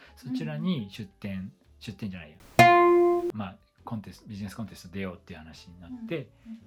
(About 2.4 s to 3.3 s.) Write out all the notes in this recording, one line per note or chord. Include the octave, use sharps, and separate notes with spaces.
F4